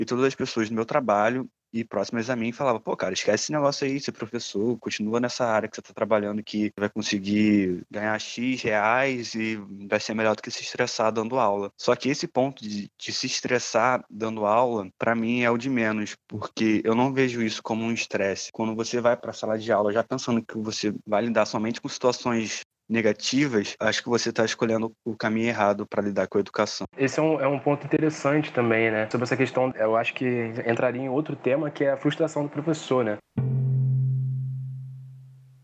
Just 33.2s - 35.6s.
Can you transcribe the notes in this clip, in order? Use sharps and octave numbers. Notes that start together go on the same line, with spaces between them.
C3 A3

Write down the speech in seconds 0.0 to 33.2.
E todas as pessoas do meu trabalho e próximas a mim falava, pô, cara, esquece esse negócio aí, ser professor, continua nessa área que você tá trabalhando que vai conseguir ganhar X reais e vai ser melhor do que se estressar dando aula. Só que esse ponto de, de se estressar dando aula, para mim é o de menos, porque eu não vejo isso como um estresse. Quando você vai para a sala de aula já pensando que você vai lidar somente com situações negativas, acho que você está escolhendo o caminho errado para lidar com a educação. Esse é um, é um ponto interessante também, né? Sobre essa questão, eu acho que entraria em outro tema que é a frustração do professor, né?